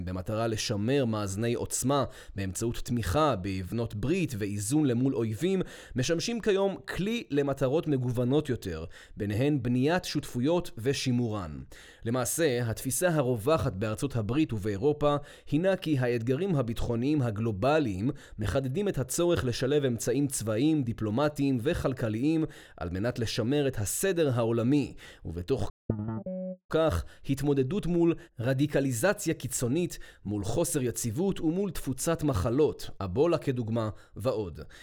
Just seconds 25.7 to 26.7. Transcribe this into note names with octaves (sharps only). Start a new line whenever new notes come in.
A2
G#2
A2
G3
F#3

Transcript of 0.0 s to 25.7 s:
במטרה לשמר מאזני עוצמה באמצעות תמיכה בבנות ברית ואיזון למול אויבים, משמשים כיום כלי למטרות מגוונות יותר, ביניהן בניית שותפויות ושימורן. למעשה, התפיסה הרווחת בארצות הברית ובאירופה הינה כי האתגרים הביטחוניים הגלובליים מחדדים את הצורך לשלב אמצעים צבאיים, דיפלומטיים וכלכליים על מנת לשמר את הסדר העולמי, ובתוך